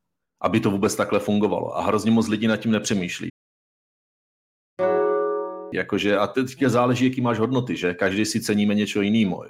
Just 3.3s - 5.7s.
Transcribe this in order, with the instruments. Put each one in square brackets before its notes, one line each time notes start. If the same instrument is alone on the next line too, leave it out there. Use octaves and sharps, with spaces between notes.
[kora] F#3 E4 F#5 [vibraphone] G#4 A#5 D6